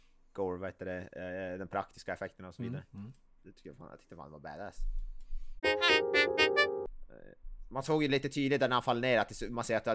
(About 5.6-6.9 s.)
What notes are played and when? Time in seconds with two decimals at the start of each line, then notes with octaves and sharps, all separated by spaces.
5.64 D#4 G#4 C5
5.82 F4
5.89 D#4 G4 A#4
6.14 D4 G#4 C5
6.27 G#4
6.39 D#4 G4 A#4
6.57 D5